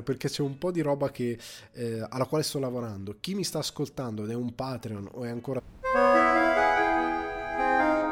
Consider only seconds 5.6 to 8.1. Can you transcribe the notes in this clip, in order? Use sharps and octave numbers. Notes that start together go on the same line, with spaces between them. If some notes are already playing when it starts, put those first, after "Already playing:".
C5
B3 C#5
E4 E5
E4 F5
G#4 F#5
G#4 G5
B3
E4
G#4
C4 G5
D#4 F5